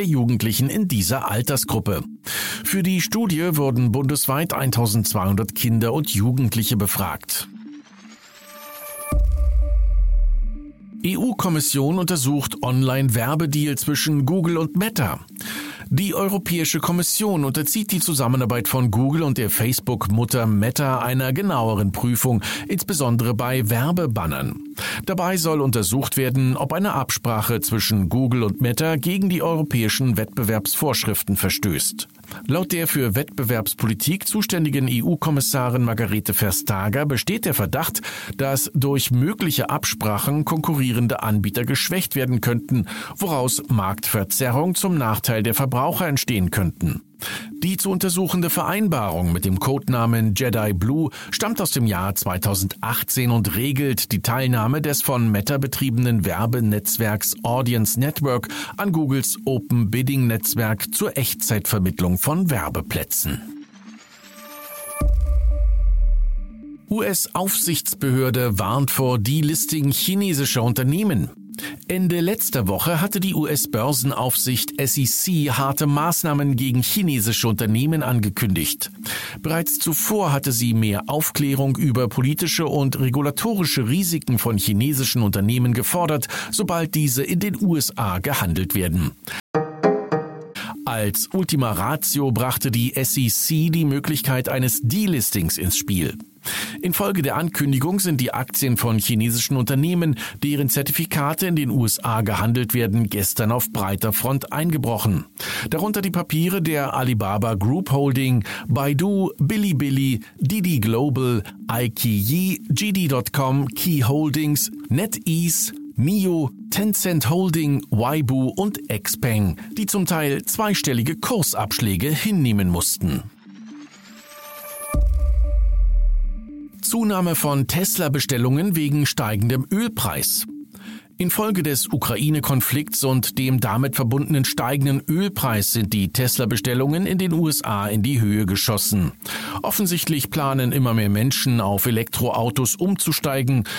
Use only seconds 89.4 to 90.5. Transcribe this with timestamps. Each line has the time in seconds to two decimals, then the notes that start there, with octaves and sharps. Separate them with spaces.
89.55 D#3
89.84 G#3 C4 E4
90.12 D#3